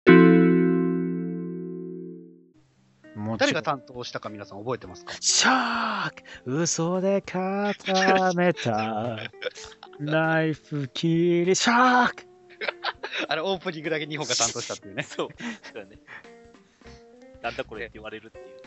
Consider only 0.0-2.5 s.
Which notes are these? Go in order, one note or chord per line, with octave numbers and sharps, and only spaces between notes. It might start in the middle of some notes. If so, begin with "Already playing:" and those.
F3 C4 E4 F#4 A4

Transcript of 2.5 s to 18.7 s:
もちろん誰が担当したか皆さん覚えてますか？シャーク嘘で固めたナイフ切りシャークあれ、オープニングだけ日本が担当したっていうね。そう。そうやね。なんだこれって言われるっていう。